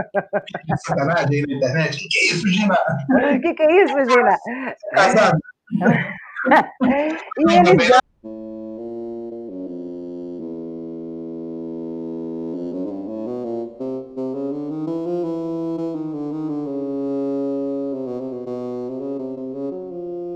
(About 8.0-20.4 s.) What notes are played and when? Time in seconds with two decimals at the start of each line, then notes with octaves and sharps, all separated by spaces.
8.24 A2
8.78 A#2
9.31 A#2
9.49 F#2
9.67 F2
10.40 E2
12.55 F2
12.73 F#2
12.85 G#2
12.91 G2
13.08 A2
13.26 B2
13.44 A#2
13.80 C3
14.17 C3
14.34 C#3
14.52 D3
14.70 D#3
14.87 E3
15.06 F3
15.24 E3
15.78 E3
15.95 D#3
16.13 D3
16.32 D#3
16.49 D3
16.67 C#3
17.93 C3
18.07 B2
18.20 C3
18.33 B2
18.46 B2
18.89 C3
19.00 C#3
19.19 C3
19.37 C3
19.54 C#3
19.72 F#3
19.91 F3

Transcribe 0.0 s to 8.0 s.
Sacanagem aí na internet. O que, que é isso, Gina? O que, que é isso, Gina? Casado. e eles também dão...